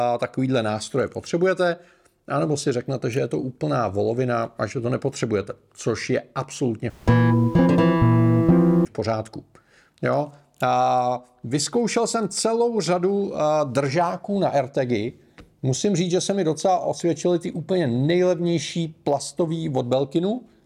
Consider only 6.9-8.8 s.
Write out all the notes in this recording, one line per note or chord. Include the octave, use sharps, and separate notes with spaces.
A#2 E3
E3 F3 C4
D3
E3
A#2
F3 C4